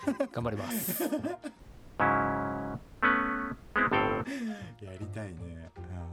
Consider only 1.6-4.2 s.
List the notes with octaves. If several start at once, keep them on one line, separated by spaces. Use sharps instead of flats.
G#2 C#3 F#3 C#4 E4
A3 B3 C#4 B4
G#3 B3 C4 E4
G1 A2 C4 A4 F5 G5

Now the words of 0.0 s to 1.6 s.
頑張ります。